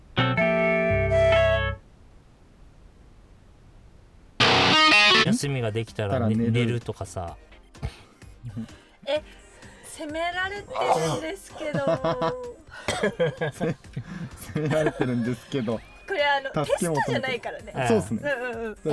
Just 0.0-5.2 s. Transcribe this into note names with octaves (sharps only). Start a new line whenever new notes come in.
B2 F#3 C4 A4
F3 A#3 G4 A4 E5
C2 G2
E5
A4 C#5
B1 F#2
D#4
D#5 G#5
F#4 A4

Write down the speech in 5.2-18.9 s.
休みができたら、ねたら寝る。寝るとかさ。責められてるんですけど。責められてるんですけどこれあのテストじゃないからね。あそうっすね。うんうんうん。